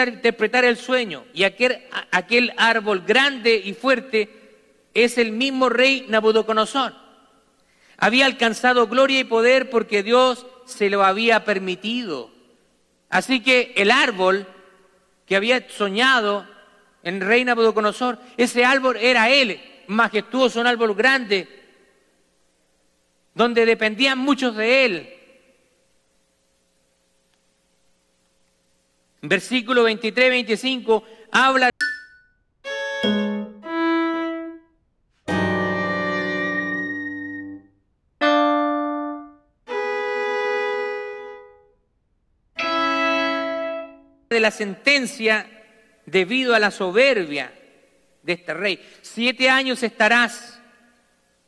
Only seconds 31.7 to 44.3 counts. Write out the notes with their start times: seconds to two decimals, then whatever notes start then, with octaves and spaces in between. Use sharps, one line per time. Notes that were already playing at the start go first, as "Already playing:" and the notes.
31.81 F#6 A6
32.65 A4 C#5
33.03 G#3 B4
33.66 E4
35.28 B1 G2 E3 D#4 F#4 C5 D5 A#6
38.21 D4 D5 F5 D6 F#6 C7
39.68 G#4 B4
42.60 C#4 E4 E5